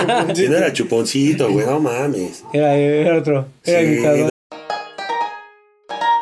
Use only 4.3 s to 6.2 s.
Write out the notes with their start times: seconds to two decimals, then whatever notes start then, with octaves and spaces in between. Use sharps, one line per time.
4.52 D#3 A#3
4.70 G#4 G#5
4.98 G4 G5
5.09 A#4 A#5
5.21 G#4 G#5
5.89 D#3 G3 G#5
6.01 A#4 A#5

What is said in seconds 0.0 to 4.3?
no era Chuponcito, güey, no mames. Era, era otro, era sí, imitador.